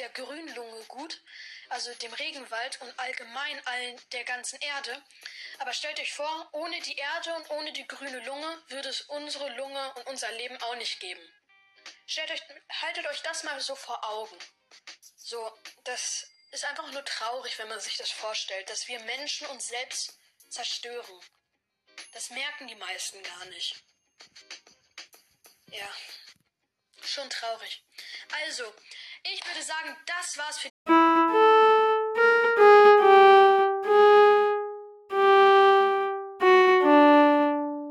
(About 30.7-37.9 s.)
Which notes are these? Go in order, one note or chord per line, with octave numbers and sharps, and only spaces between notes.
E4
A4
A#4
G#4
G4
G#4
G4
F#4
D4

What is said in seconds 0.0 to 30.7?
der grünen Lunge gut, also dem Regenwald und allgemein allen der ganzen Erde. Aber stellt euch vor, ohne die Erde und ohne die grüne Lunge würde es unsere Lunge und unser Leben auch nicht geben. Stellt euch, haltet euch das mal so vor Augen. So, das ist einfach nur traurig, wenn man sich das vorstellt, dass wir Menschen uns selbst zerstören. Das merken die meisten gar nicht. Ja, schon traurig. Also, ich würde sagen, das war's für